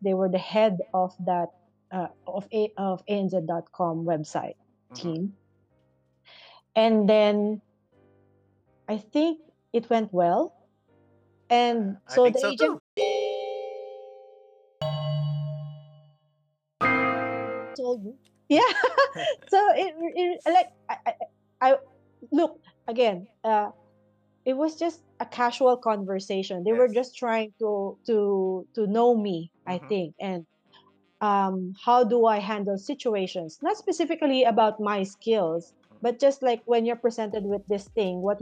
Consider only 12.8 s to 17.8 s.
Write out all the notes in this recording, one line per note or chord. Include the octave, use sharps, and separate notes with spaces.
G#4 A4 C5 D5 G5
D3 D#5 F#7
A2 A#3 C4 D#6 C7